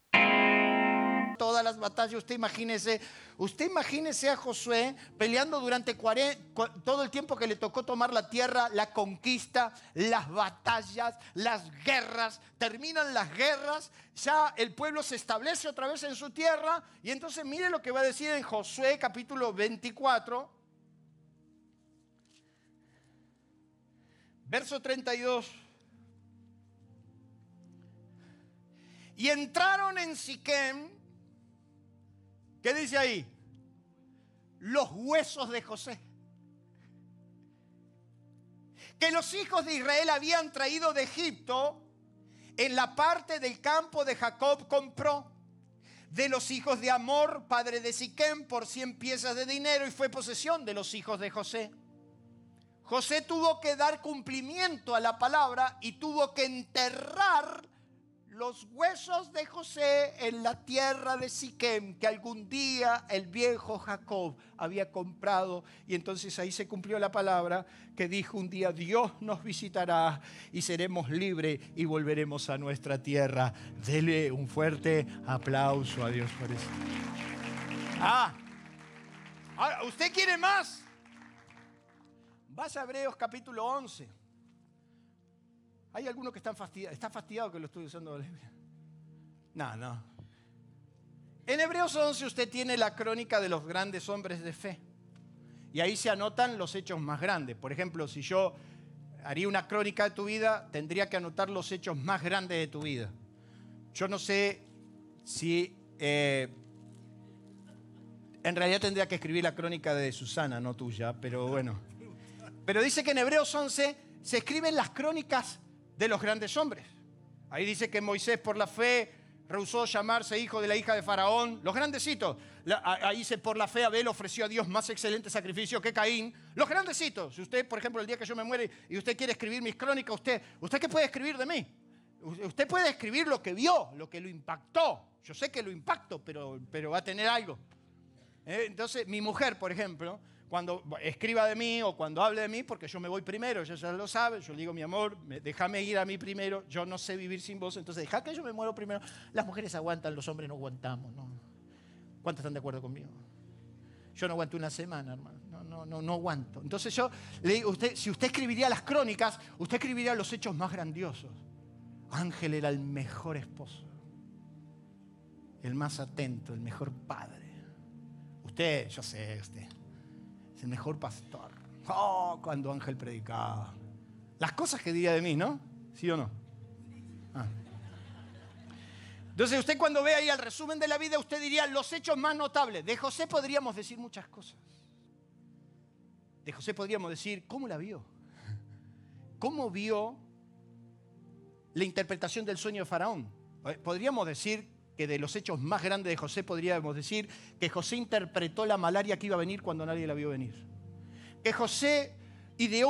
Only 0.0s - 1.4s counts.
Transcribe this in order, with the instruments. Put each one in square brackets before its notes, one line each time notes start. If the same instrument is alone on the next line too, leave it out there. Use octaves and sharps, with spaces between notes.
[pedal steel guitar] G#3 A#3 C4 E4 F4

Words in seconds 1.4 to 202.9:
todas las batallas. Usted imagínese, usted imagínese a Josué peleando durante todo el tiempo que le tocó tomar la tierra, la conquista, las batallas, las guerras. Terminan las guerras, ya el pueblo se establece otra vez en su tierra y entonces mire lo que va a decir en Josué capítulo 24 Verso 32. Y entraron en Siquem. ¿Qué dice ahí? Los huesos de José. Que los hijos de Israel habían traído de Egipto en la parte del campo de Jacob compró de los hijos de Amor, padre de Siquem, por 100 piezas de dinero y fue posesión de los hijos de José. José tuvo que dar cumplimiento a la palabra y tuvo que enterrar los huesos de José en la tierra de Siquem que algún día el viejo Jacob había comprado y entonces ahí se cumplió la palabra que dijo un día Dios nos visitará y seremos libres y volveremos a nuestra tierra. Dele un fuerte aplauso a Dios por eso. Ah, ¿usted quiere más? Vas a Hebreos capítulo 11. ¿Hay alguno que está fastidiado, está fastidiado que lo estoy usando? No, no. En Hebreos 11 usted tiene la crónica de los grandes hombres de fe. Y ahí se anotan los hechos más grandes. Por ejemplo, si yo haría una crónica de tu vida, tendría que anotar los hechos más grandes de tu vida. Yo no sé si... Eh, en realidad tendría que escribir la crónica de Susana, no tuya, pero bueno. Pero dice que en Hebreos 11 se escriben las crónicas de los grandes hombres. Ahí dice que Moisés por la fe rehusó llamarse hijo de la hija de Faraón. Los grandecitos. Ahí dice, por la fe Abel ofreció a Dios más excelente sacrificio que Caín. Los grandecitos. Si usted, por ejemplo, el día que yo me muere y usted quiere escribir mis crónicas, usted, ¿usted qué puede escribir de mí? Usted puede escribir lo que vio, lo que lo impactó. Yo sé que lo impacto, pero, pero va a tener algo. ¿Eh? Entonces, mi mujer, por ejemplo, cuando escriba de mí o cuando hable de mí, porque yo me voy primero, ella ya lo sabe, yo le digo, mi amor, déjame ir a mí primero, yo no sé vivir sin vos, entonces deja que yo me muero primero. Las mujeres aguantan, los hombres no aguantamos. ¿Cuántos están de acuerdo conmigo? Yo no aguanto una semana, hermano, no, no, no, no aguanto. Entonces yo le digo, usted, si usted escribiría las crónicas, usted escribiría los hechos más grandiosos. Ángel era el mejor esposo, el más atento, el mejor padre. Usted, yo sé, usted el mejor pastor. Oh, cuando Ángel predicaba. Las cosas que diría de mí, ¿no? ¿Sí o no? Ah. Entonces usted cuando ve ahí el resumen de la vida, usted diría los hechos más notables. De José podríamos decir muchas cosas. De José podríamos decir, ¿cómo la vio? ¿Cómo vio la interpretación del sueño de Faraón? Eh, podríamos decir que de los hechos más grandes de José podríamos decir que José interpretó la malaria que iba a venir cuando nadie la vio venir. Que José ideó